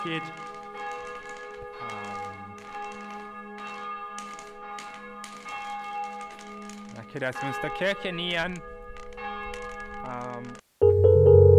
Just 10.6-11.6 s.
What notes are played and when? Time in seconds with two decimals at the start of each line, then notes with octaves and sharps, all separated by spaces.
10.82 F#2 G#4 A#4
10.98 F#2
11.04 A4 B4
11.15 C#3
11.26 G#4 A#4
11.33 F#2